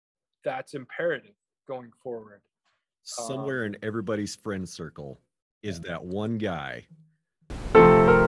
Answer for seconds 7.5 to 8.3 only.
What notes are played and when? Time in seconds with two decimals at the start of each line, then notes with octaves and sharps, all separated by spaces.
7.75 C3 F3 A3 C4 A4
8.08 A#4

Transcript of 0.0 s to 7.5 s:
that's imperative going forward. Somewhere um, in everybody's friend circle is that one guy